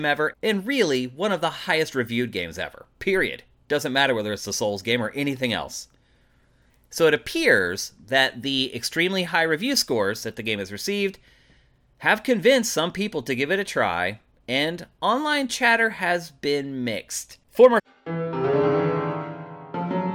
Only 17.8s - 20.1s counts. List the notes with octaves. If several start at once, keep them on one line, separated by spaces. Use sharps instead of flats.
E3
C3
C#3
D3
D#3
E3
F3
F#3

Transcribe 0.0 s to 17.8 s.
ever, and really one of the highest reviewed games ever. Period. Doesn't matter whether it's the Souls game or anything else. So it appears that the extremely high review scores that the game has received have convinced some people to give it a try, and online chatter has been mixed. Former